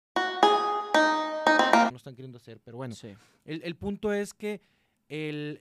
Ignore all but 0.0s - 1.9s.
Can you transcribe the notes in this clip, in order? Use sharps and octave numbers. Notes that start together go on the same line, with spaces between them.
F#4
G#4
D#4
D#4
C4
A#3